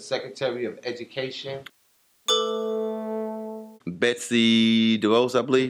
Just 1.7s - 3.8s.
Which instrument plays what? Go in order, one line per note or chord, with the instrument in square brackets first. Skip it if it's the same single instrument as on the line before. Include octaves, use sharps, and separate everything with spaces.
[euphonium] A3 [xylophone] A4 B4 D6